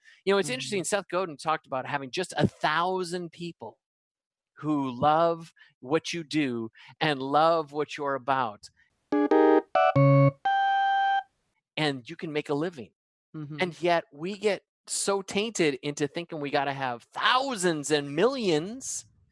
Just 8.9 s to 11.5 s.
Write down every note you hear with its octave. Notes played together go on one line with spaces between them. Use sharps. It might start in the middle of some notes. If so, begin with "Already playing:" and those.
D4 G#4
D#4 G4 G#4 A#4
D5 E5 F#5
C#3 C#5
G5